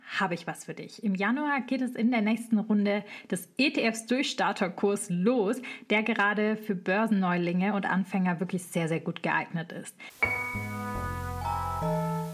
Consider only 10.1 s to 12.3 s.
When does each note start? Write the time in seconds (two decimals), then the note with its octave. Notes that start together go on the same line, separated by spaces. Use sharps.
10.23 B3 C#7
10.55 G#2
10.95 F1
11.41 C3 E3 E4 G#5 A#5
11.82 E3 A4 D#5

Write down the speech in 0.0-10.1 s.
habe ich was für dich. Im Januar geht es in der nächsten Runde des ETFs Durchstarterkurs los, der gerade für Börsenneulinge und Anfänger wirklich sehr, sehr gut geeignet ist.